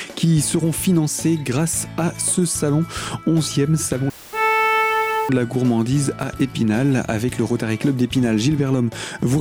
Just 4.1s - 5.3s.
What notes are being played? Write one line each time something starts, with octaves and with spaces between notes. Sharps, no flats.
A4